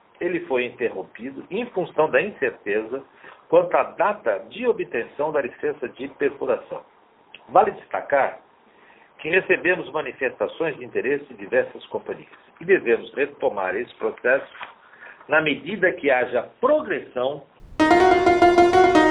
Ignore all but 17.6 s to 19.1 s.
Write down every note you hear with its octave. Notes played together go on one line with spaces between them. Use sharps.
D#4
F4
F#4
F4
F4
F4
F4
F#4
F4
D#4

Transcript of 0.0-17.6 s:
ele foi interrompido em função da incerteza quanto à data de obtenção da licença de perfuração. Vale destacar que recebemos manifestações de interesse de diversas companhias e devemos retomar esse processo na medida que haja progressão